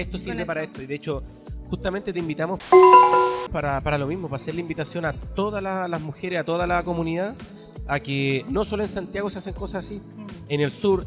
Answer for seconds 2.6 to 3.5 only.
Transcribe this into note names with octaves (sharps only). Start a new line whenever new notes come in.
F#4 F#5
B5
B4 B5
G#5
B4